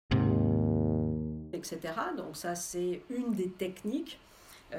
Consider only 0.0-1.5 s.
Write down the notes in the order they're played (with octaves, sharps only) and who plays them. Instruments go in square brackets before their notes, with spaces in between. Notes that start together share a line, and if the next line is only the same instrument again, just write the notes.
[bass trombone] D#2 [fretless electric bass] G#2 C3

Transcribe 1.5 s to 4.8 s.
etc. Donc ça, c'est une des techniques